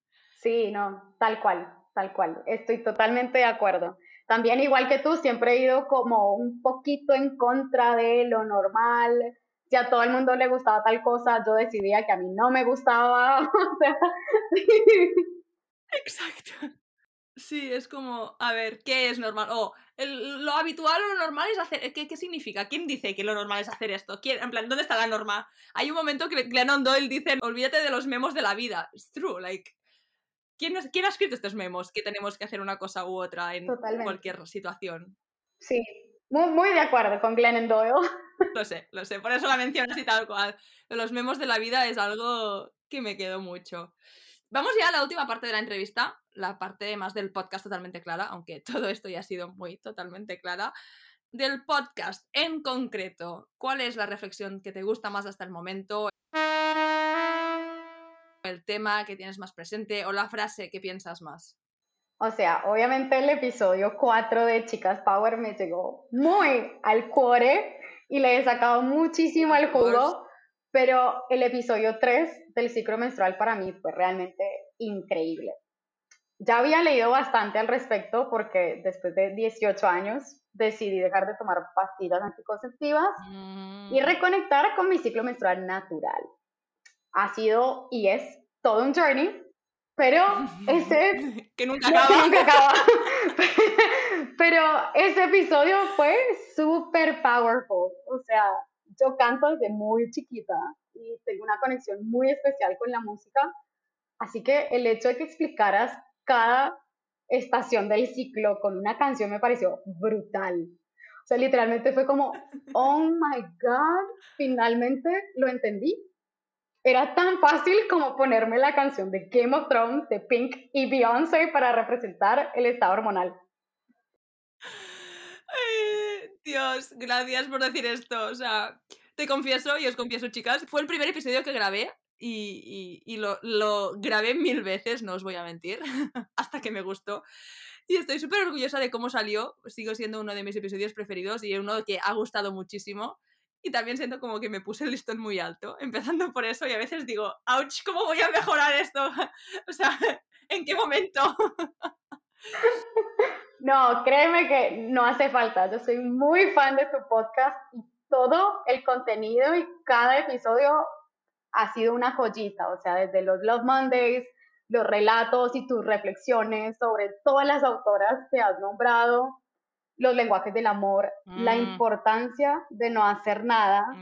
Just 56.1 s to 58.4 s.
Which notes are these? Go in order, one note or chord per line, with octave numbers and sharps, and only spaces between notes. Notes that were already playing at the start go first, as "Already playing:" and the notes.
D#4
D#4
E4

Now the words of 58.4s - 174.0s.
el tema que tienes más presente o la frase que piensas más? O sea, obviamente el episodio 4 de Chicas Power me llegó muy al cuore y le he sacado muchísimo el jugo, pero el episodio 3 del ciclo menstrual para mí fue realmente increíble. Ya había leído bastante al respecto porque después de 18 años decidí dejar de tomar pastillas anticonceptivas y mm. reconectar con mi ciclo menstrual natural. Ha sido y es todo un journey, pero ese... que nunca acaba. nunca acaba. pero ese episodio fue súper powerful. O sea, yo canto desde muy chiquita y tengo una conexión muy especial con la música. Así que el hecho de que explicaras cada estación del ciclo con una canción me pareció brutal. O sea, literalmente fue como, oh my God, finalmente lo entendí. Era tan fácil como ponerme la canción de Game of Thrones de Pink y Beyoncé para representar el estado hormonal. Dios, gracias por decir esto. O sea, te confieso y os confieso, chicas, fue el primer episodio que grabé y, y, lo, lo, grabé mil veces, no os voy a mentir, hasta que me gustó. Y estoy súper orgullosa de cómo salió. Sigo siendo uno de mis episodios preferidos y uno que ha gustado muchísimo. Y también siento como que me puse el listón muy alto, empezando por eso. Y a veces digo, ouch, ¿cómo voy a mejorar esto? o sea, ¿en qué momento? no, créeme que no hace falta. Yo soy muy fan de tu podcast y todo el contenido y cada episodio ha sido una joyita, o sea, desde los Love Mondays, los relatos y tus reflexiones sobre todas las autoras que has nombrado, los lenguajes del amor, la mm. importancia de no hacer nada,